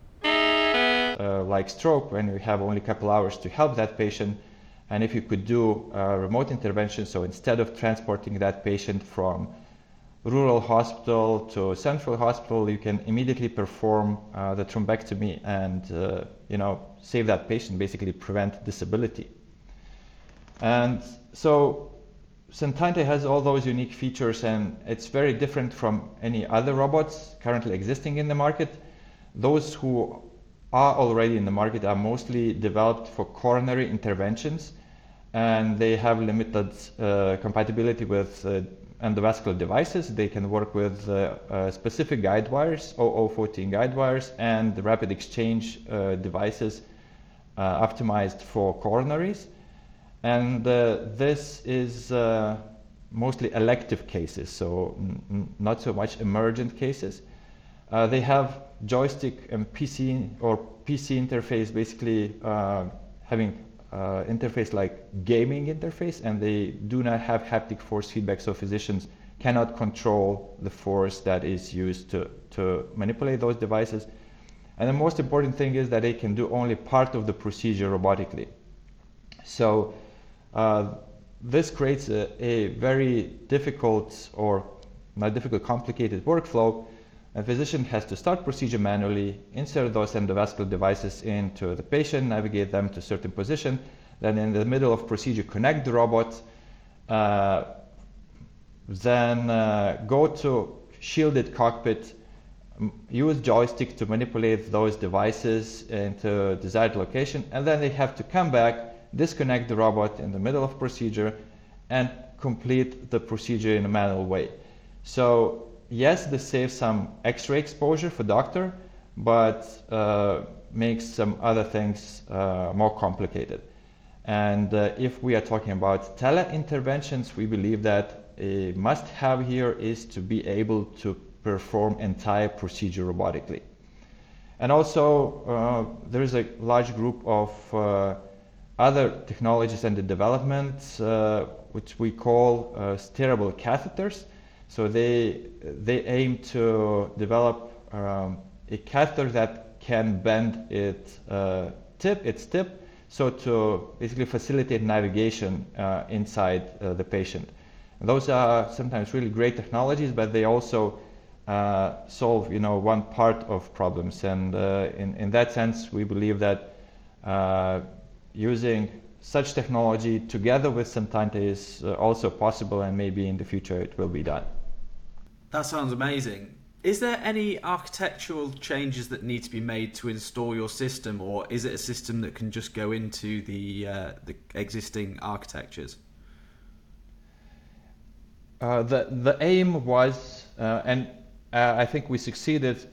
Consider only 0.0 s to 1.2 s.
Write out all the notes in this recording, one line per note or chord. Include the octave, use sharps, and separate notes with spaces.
D#4 G#4 E5
B3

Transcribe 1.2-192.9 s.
uh, like stroke when you have only a couple hours to help that patient. And if you could do uh, remote intervention so instead of transporting that patient from rural hospital to central hospital you can immediately perform uh, the thrombectomy and uh, you know save that patient basically prevent disability. And so Sentante has all those unique features and it's very different from any other robots currently existing in the market. Those who are already in the market are mostly developed for coronary interventions and they have limited uh, compatibility with uh, endovascular devices. They can work with uh, uh specific guide wires, 0014 guide wires and rapid exchange uh, devices uh, optimized for coronaries. And uh, this is uh, mostly elective cases, so not so much emergent cases. Uh, they have joystick and PC or PC interface, basically uh, having uh, interface like gaming interface, and they do not have haptic force feedback, so physicians cannot control the force that is used to, to manipulate those devices. And the most important thing is that they can do only part of the procedure robotically. So uh, this creates a, a, very difficult or not difficult, complicated workflow. A physician has to start procedure manually, insert those endovascular devices into the patient, navigate them to certain position, then in the middle of procedure connect the robot, uh, then uh, go to shielded cockpit, use joystick to manipulate those devices into desired location, and then they have to come back disconnect the robot in the middle of procedure and complete the procedure in a manual way. So yes, this saves some X-ray exposure for doctor, but uh, makes some other things uh, more complicated. And uh, if we are talking about tele-interventions, we believe that a must-have here is to be able to perform entire procedure robotically. And also, uh, there is a large group of uh, other technologies and the development, uh, which we call uh, steerable catheters. So they, they aim to develop um, a catheter that can bend it uh, tip, its tip, so to basically facilitate navigation inside the patient. And those are sometimes really great technologies, but they also uh, solve, you know, one part of problems. And uh, in, in that sense, we believe that uh, using such technology together with Sentante is uh, also possible, and maybe in the future it will be done. That sounds amazing. Is there any architectural changes that need to be made to install your system, or is it a system that can just go into the uh, the existing architectures? Uh, the the aim was, uh, and uh, I think we succeeded